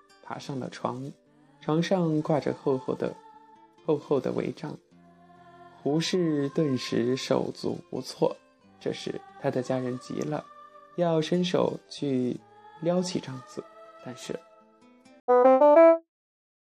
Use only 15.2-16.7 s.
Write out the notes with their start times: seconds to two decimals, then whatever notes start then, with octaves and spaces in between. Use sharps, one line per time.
15.29 B3
15.44 C4
15.61 D4
15.76 E4